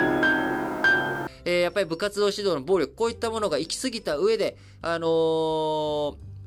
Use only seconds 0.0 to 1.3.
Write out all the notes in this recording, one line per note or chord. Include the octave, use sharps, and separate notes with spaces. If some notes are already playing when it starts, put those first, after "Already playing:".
Already playing: C#2 C#3 F3 C4 D#4 G#6
G6
G6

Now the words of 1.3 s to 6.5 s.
えー、やっぱり部活動指導の暴力、こういったものが行き過ぎた上で、あのー、